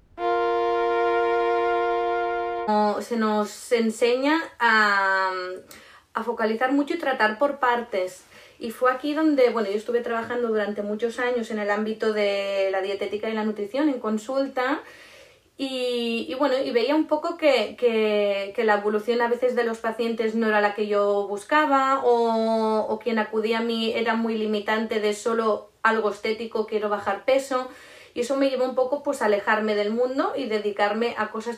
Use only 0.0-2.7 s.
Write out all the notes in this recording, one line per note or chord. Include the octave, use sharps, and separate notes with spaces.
F4 A#4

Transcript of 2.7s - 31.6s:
se nos enseña a, a focalizar mucho y tratar por partes y fue aquí donde, bueno, yo estuve trabajando durante muchos años en el ámbito de la dietética y la nutrición en consulta. Y, bueno, y veía un poco que, que, la evolución a veces de los pacientes no era la que yo buscaba o, o quien acudía a mí era muy limitante de solo algo estético, quiero bajar peso y eso me llevó un poco pues a alejarme del mundo y dedicarme a cosas